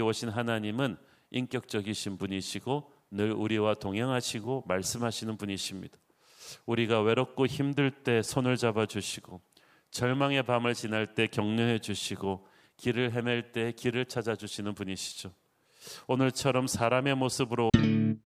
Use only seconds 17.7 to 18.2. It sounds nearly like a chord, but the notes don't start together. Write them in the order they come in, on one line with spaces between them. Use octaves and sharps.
A2 D3 A3